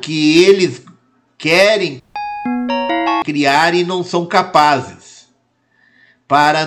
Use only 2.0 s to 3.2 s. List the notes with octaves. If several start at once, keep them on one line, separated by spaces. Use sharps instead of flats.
G#5
B3
C#5 A#5
E4 F5
G#5 A5 C#6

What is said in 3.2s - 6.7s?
criar e não são capazes, para